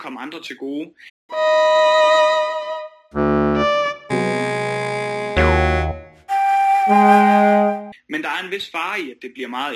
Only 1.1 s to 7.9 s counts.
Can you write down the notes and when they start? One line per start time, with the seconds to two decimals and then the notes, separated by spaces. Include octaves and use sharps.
1.35 D#5 B5
3.14 D2
3.57 D5
4.10 C3 F#3 G#3 B3
5.37 D#2 F#3 A#3 F4
6.29 G5
6.89 G#3